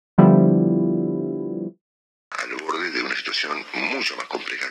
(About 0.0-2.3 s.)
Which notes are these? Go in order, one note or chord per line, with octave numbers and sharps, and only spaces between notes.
D3 F3 G3 B3 E4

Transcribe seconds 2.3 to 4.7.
al borde de una situación mucho más compleja